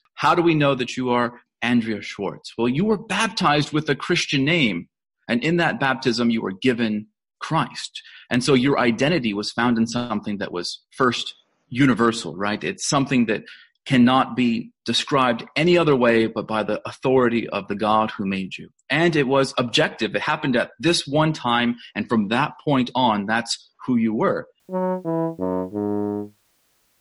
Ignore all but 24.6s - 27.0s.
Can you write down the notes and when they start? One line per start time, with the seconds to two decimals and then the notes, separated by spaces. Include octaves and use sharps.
24.70 F#3
25.05 E3
25.39 F#2
25.73 G#2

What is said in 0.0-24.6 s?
How do we know that you are Andrea Schwartz? Well, you were baptized with a Christian name, and in that baptism, you were given Christ. And so your identity was found in something that was first universal, right? It's something that cannot be described any other way but by the authority of the God who made you. And it was objective. It happened at this one time, and from that point on, that's who you were.